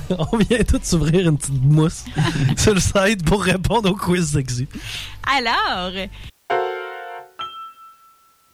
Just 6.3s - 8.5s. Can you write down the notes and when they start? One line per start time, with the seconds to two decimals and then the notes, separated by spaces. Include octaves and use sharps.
6.50 F#4 A4 A#4 C5 F5 F#5
7.39 E6 G7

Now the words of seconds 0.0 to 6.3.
on vient tout s'ouvrir une petite mousse sur le site pour répondre au quiz sexy. Alors,